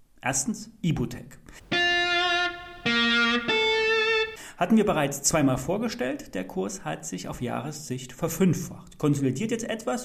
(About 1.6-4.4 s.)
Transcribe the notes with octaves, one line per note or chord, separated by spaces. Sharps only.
F4
A#3
A4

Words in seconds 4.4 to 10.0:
Hatten wir bereits zweimal vorgestellt, der Kurs hat sich auf Jahressicht verfünffacht, konsolidiert jetzt etwas